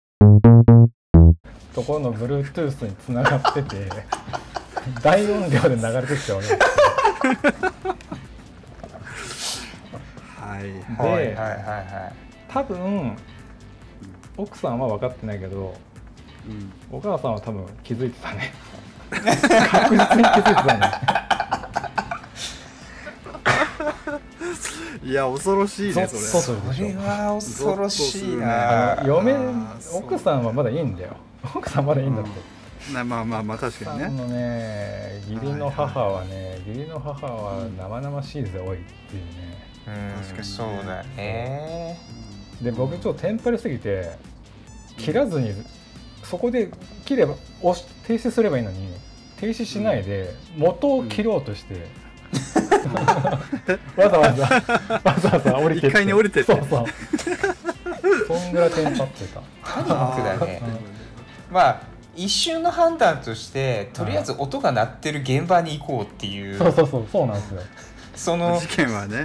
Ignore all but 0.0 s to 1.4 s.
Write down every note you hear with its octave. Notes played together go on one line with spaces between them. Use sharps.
G#2
A#2
A#2
E2